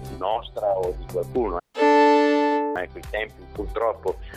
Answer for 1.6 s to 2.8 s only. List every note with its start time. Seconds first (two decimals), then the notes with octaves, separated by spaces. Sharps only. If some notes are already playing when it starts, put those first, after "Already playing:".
1.76 D4 A4